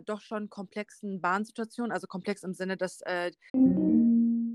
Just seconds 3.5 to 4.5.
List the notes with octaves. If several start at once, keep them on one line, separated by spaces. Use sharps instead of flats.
C4
F#3
D#4
A#3